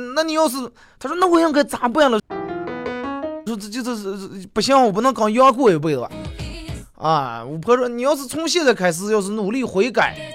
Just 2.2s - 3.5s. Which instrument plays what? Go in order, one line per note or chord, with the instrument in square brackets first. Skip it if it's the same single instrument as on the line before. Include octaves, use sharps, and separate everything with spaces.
[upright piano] B1 A2 E3 G4
F4
B3
B3
C#4
D#4